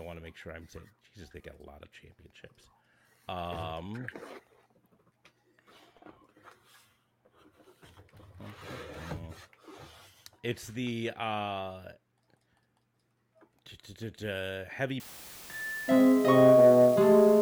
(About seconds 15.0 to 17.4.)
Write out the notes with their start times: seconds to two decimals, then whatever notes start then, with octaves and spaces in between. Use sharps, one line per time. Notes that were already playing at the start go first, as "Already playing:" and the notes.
15.50 A6
15.89 G#3 C4 E5
16.25 C3 D#5 C#6
16.56 B2
16.97 G#3 A3 G4